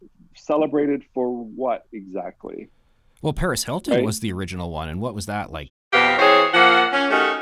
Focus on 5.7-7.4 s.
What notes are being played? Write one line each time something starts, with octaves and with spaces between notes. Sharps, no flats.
F2 B2 B3 G4 F5
E3 C4 G#4 C5 C#5
F3 A#3 F#5
C#4
A3 C#4 D#4 F#4 G4 A#4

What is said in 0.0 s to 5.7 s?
Celebrated for what exactly? Well, Paris Hilton Right. was the original one, and what was that like?